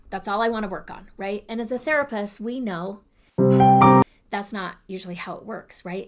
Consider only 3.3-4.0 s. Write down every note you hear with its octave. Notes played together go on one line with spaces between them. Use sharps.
C3 G3 C4
G5
C3 G3 C4 A#5 D6